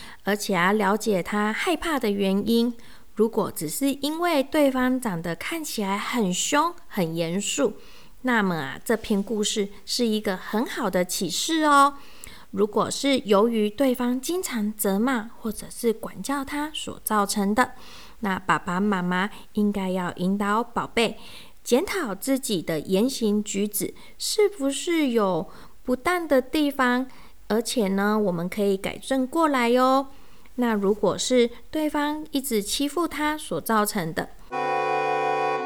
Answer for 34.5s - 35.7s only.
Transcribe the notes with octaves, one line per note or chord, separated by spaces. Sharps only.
D3 C4 F#4 B4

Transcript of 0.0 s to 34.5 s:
而且啊，了解他害怕的原因。如果只是因为对方长得看起来很凶、很严肃，那么啊，这篇故事是一个很好的启示哦。如果是由于对方经常责骂或者是管教他所造成的，那爸爸妈妈应该要引导宝贝检讨自己的言行举止是不是有不当的地方，而且呢，我们可以改正过来哟。那如果是对方一直欺负他所造成的，